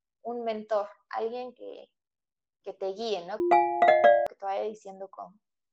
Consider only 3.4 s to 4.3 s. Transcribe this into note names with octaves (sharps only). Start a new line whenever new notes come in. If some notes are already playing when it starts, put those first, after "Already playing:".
Already playing: F4
F5 G#5
F5
D#5 F#5
D5 F5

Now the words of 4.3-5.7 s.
Que te vaya diciendo cómo.